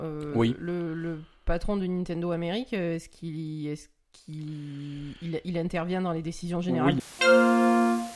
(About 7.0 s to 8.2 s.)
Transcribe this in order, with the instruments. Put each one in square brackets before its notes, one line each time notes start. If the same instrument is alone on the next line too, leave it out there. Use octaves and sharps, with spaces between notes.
[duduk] A#3 [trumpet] F4 [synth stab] C5 F6